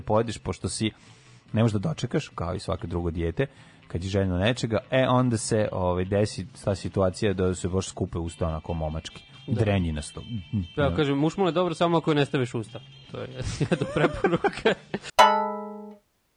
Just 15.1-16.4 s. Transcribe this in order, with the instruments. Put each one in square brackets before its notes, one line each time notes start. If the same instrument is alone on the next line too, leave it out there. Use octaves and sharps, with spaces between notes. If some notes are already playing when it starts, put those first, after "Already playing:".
[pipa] G#3 A4 B5